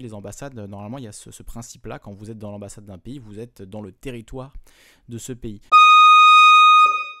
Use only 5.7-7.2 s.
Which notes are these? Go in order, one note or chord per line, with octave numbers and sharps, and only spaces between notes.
D#6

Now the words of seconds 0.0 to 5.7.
les ambassades, normalement, il y a ce, ce principe-là, quand vous êtes dans l'ambassade d'un pays, vous êtes dans le territoire de ce pays.